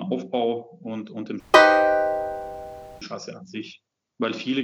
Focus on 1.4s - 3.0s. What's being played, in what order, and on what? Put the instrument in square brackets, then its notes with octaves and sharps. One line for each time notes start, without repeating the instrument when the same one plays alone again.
[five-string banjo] D#4 G4 B4 C5 D#5